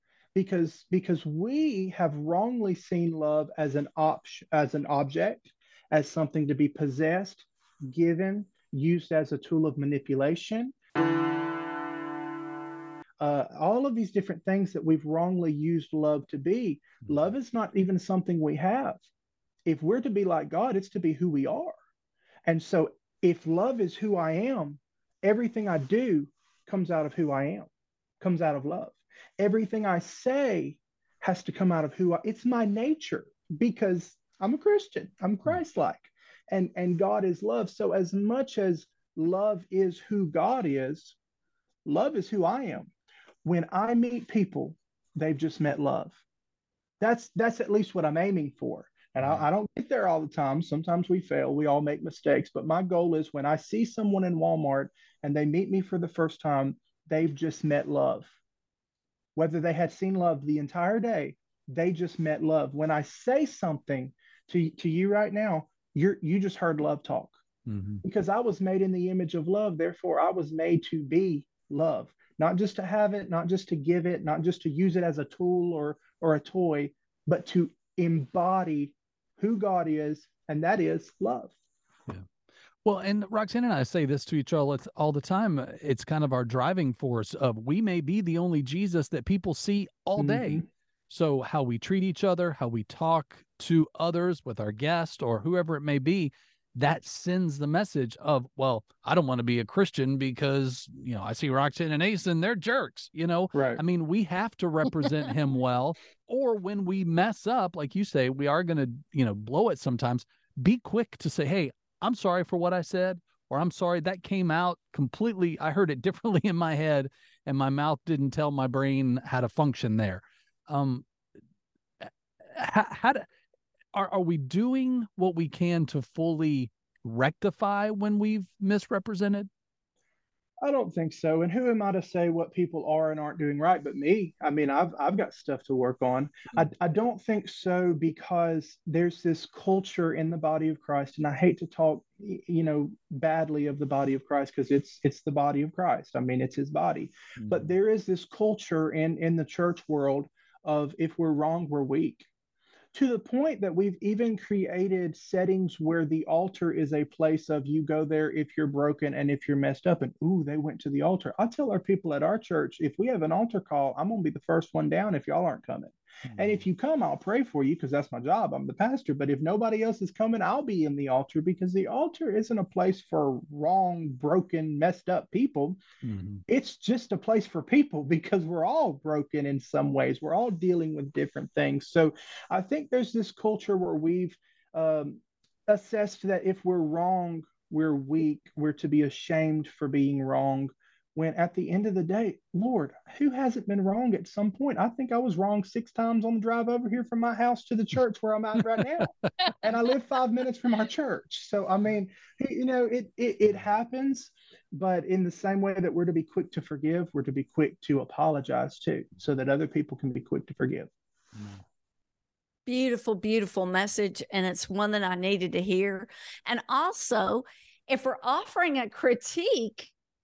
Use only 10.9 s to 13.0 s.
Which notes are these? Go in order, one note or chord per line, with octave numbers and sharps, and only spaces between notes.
D3 E3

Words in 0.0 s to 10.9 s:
Because, because we have wrongly seen love as an option as an object, as something to be possessed, given, used as a tool of manipulation,